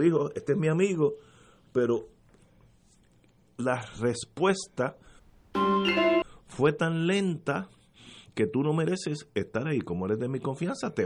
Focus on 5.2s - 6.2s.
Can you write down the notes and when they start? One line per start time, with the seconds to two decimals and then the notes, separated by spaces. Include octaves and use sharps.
5.55 G3 C6
5.85 F4 C7 E7 F7
5.97 E4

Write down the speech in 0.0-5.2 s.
dijo, este es mi amigo, pero la respuesta